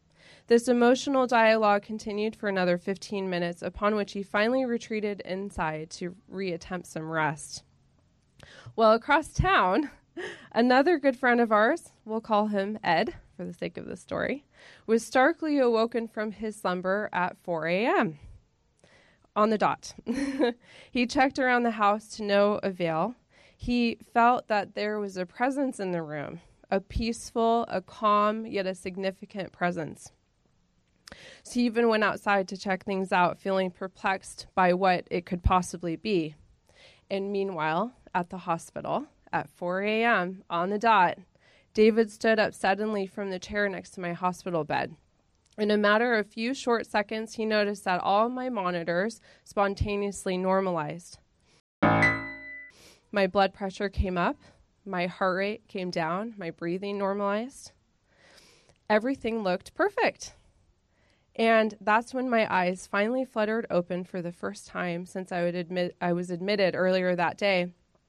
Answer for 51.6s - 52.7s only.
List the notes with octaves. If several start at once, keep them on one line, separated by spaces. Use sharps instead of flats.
A1
B6